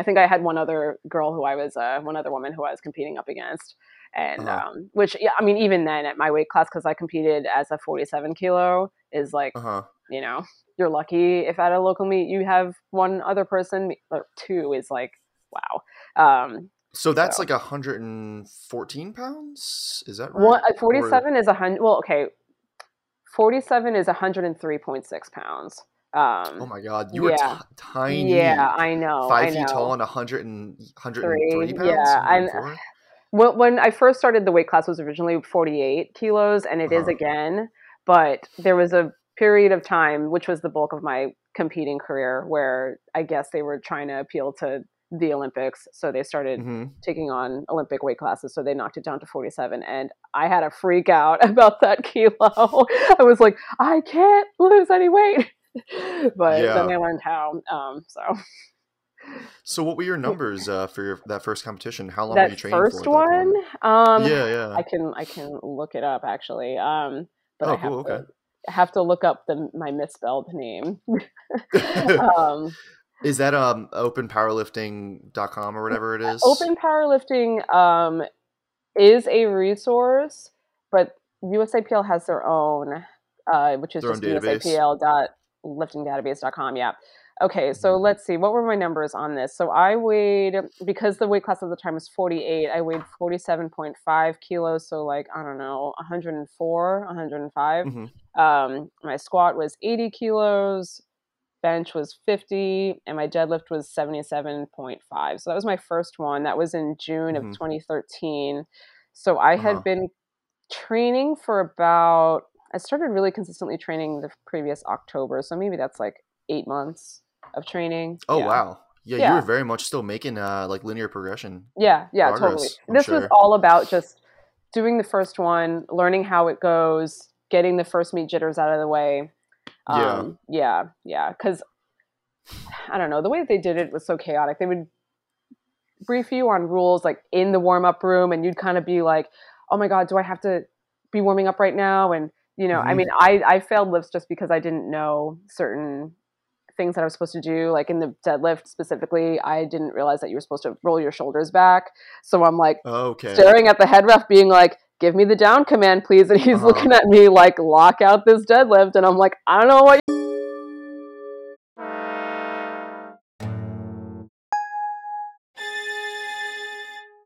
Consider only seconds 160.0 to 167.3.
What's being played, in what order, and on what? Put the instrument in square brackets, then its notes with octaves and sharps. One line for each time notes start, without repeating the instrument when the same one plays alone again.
[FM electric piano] D4 G#4 C#5 D6 A6
[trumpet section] G3 A3 D#4 B4 F5
[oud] F#2 A2
[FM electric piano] G#5
[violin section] G#4 A6